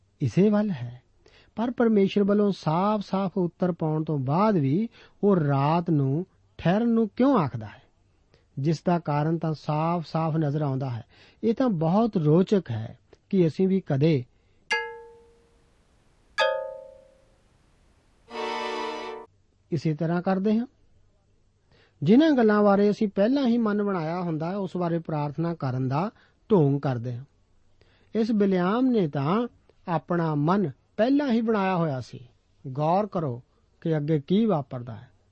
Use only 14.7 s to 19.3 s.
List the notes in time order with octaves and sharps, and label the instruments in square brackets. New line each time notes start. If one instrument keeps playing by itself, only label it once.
[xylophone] A#4 A5 G#6 C7 F7
C5 C#5 D#5 A5 D#6 G#6
[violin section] A#3 D#4 F#4 A4 D5 B5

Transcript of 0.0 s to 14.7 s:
ਇਸੇ ਵੱਲ ਹੈ। ਪਰ ਪਰਮੇਸ਼ਰ ਵੱਲੋਂ ਸਾਫ਼-ਸਾਫ਼ ਉੱਤਰ ਪਾਉਣ ਤੋਂ ਬਾਅਦ ਵੀ ਉਹ ਰਾਤ ਨੂੰ ਠਹਿਰਨ ਨੂੰ ਕਿਉਂ ਆਖਦਾ ਹੈ? ਜਿਸ ਦਾ ਕਾਰਨ ਤਾਂ ਸਾਫ਼-ਸਾਫ਼ ਨਜ਼ਰ ਆਉਂਦਾ ਹੈ। ਇਹ ਤਾਂ ਬਹੁਤ ਰੋਚਕ ਹੈ ਕਿ ਅਸੀਂ ਵੀ ਕਦੇ